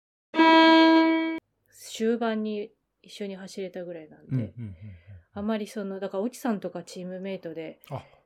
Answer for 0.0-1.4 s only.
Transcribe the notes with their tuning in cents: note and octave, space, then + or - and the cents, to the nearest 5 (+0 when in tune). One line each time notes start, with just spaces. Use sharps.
E4 -30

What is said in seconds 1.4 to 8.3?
終盤に一緒に走れたぐらいなんで、あまりその、だから、オチさんとかチームメイトで、